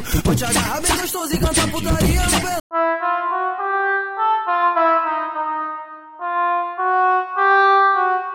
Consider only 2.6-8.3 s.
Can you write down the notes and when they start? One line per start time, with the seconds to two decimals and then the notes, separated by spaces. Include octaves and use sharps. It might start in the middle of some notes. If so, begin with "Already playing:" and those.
2.73 E4
3.01 F4
3.31 F#4
3.59 G4
4.17 A4
4.47 F4
4.76 E4
5.05 D#4
5.35 D#4
6.21 F4
6.79 F#4
7.38 G4
7.95 F#4